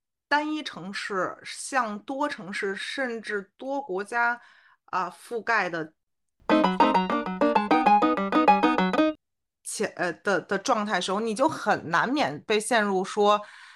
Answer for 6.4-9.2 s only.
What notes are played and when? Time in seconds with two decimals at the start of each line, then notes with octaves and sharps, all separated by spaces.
6.49 A3 C4 D#4
6.64 F#3 B5
6.80 A3 C4 D#4 A#5
6.94 F#3 A#5
7.10 A#3 D4
7.26 F#3
7.41 A#3 D4
7.55 G#3 A5
7.71 B3 D#4 G5
7.86 G#3 G#5
8.02 B3 D#4
8.17 G3
8.32 B3 D#4
8.48 G3 G#5
8.63 B3 D#4
8.78 F#3
8.93 B3
8.98 D#4